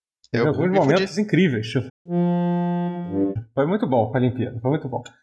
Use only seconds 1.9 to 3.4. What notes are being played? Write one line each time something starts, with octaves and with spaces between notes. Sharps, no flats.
F3
G2